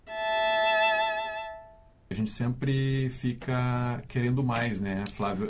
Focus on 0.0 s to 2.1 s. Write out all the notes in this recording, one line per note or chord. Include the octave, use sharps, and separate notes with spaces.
E5 A5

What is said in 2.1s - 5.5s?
A gente sempre fica querendo mais, né, Flávio?